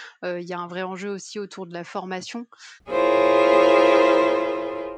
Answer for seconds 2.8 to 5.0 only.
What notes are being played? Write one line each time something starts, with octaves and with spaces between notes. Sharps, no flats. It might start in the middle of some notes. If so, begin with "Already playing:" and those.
E4 F4 G#4 A#4 C5 C#5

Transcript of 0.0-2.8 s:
Il y a un vrai enjeu aussi autour de la formation